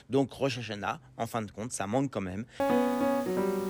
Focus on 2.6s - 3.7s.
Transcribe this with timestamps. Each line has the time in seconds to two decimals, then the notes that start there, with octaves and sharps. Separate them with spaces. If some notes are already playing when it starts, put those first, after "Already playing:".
Already playing: C#4
2.70 B3
3.00 C#4
3.26 F#3
3.37 G3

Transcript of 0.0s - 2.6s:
Donc, Rosh Hashanah, en fin de compte, ça manque quand même